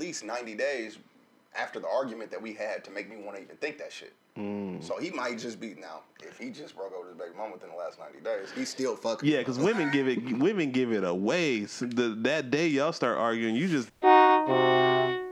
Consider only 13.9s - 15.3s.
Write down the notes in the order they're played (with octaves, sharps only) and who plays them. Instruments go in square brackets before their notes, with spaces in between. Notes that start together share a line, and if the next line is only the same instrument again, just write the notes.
[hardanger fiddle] D#4 [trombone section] F#4
[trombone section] C3 [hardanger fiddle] F#4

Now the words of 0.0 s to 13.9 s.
least ninety days after the argument that we had to make me want to even think that shit. Mm. So he might just be now. If he just broke up with his baby mom within the last ninety days, he's still fucking. Yeah, because women give it women give it away. So the, that day y'all start arguing, you just